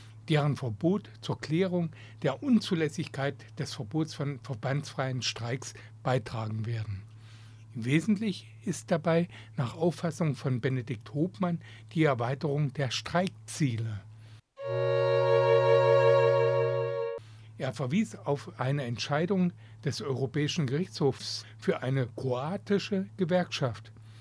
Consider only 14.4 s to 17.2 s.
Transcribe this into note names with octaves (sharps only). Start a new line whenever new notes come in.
B2 A#4 C#5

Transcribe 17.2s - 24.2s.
Er verwies auf eine Entscheidung des Europäischen Gerichtshofs für eine kroatische Gewerkschaft,